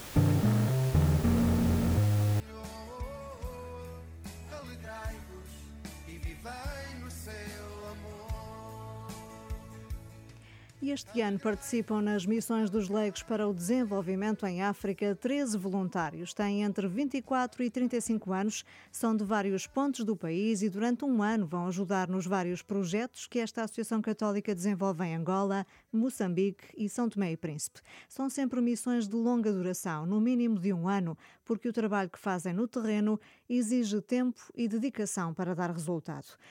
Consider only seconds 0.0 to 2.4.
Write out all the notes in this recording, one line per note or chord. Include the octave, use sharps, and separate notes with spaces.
G2 C3 D#3 D4
A#2 G#3
C3
E2 D3 E3
E1 F2 A#3
G#2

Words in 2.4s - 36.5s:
Este ano participam nas missões dos leigos para o desenvolvimento em África 13 voluntários. Têm entre 24 e 35 anos, são de vários pontos do país e durante um ano vão ajudar nos vários projetos que esta Associação Católica desenvolve em Angola, Moçambique e São Tomé e Príncipe. São sempre missões de longa duração, no mínimo de um ano, porque o trabalho que fazem no terreno exige tempo e dedicação para dar resultado.